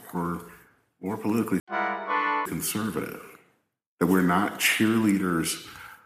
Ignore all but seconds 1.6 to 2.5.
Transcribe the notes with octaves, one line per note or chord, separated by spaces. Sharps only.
G3 G#3 E4 F4 A#4 F#5
D4 A4 B4 D5 C6 C#6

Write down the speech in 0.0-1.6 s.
or or politically